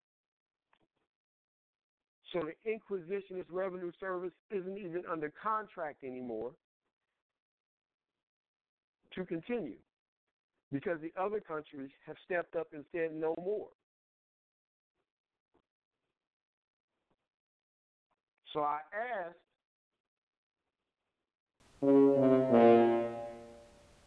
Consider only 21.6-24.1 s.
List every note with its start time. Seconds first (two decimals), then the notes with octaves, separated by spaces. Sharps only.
21.82 C#3
22.16 C3
22.51 A#2